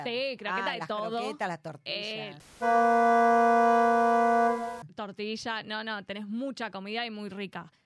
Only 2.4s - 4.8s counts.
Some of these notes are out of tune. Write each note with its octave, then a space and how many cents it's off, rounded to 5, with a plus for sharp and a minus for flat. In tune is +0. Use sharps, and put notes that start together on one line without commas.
A#3 +0 B4 +5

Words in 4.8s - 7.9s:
Eh, tortilla. No, no, tenés mucha comida y muy rica.